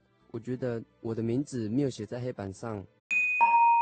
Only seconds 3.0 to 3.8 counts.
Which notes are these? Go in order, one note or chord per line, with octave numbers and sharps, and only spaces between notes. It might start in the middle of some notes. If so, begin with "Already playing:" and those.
D#7
A#5